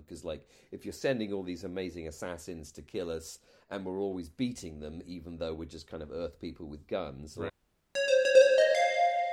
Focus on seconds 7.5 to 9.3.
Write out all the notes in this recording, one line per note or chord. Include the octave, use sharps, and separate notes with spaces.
C#5
C5
C#5
C5
C#5
D#5
F5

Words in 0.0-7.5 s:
Because, like, if you're sending all these amazing assassins to kill us and we're always beating them, even though we're just kind of earth people with guns, Right.